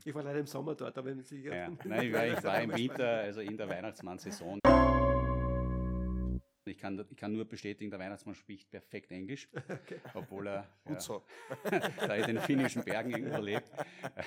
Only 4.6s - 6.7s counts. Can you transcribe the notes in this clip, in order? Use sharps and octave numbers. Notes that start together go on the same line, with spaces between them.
B1 C4 D4 E4 C#5 C6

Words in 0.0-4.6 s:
Ich war leider im Sommer dort, aber wenn Sie Ja, nein, ich war, ich war im Winter, also in der Weihnachtsmann-Saison.